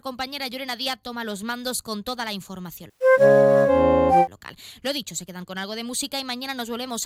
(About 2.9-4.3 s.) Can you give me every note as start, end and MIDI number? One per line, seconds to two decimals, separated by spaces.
3.02 3.18 72
3.19 3.64 49
3.19 3.64 56
3.19 3.77 73
3.68 4.09 40
3.68 4.09 61
3.68 4.09 72
4.10 4.21 53
4.10 4.22 79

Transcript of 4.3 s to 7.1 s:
local. Lo dicho, se quedan con algo de música y mañana nos volvemos